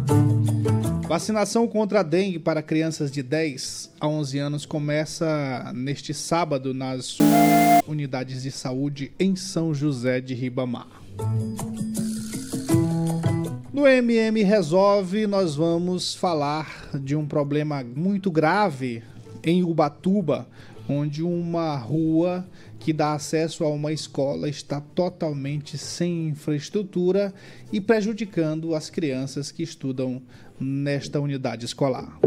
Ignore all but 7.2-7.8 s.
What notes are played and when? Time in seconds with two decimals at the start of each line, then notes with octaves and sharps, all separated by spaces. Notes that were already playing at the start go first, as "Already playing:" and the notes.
Already playing: E3 A3 D4
7.31 F5
7.49 F5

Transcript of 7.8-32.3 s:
unidades de saúde em São José de Ribamar. No MM Resolve, nós vamos falar de um problema muito grave em Ubatuba, onde uma rua que dá acesso a uma escola está totalmente sem infraestrutura e prejudicando as crianças que estudam nesta unidade escolar.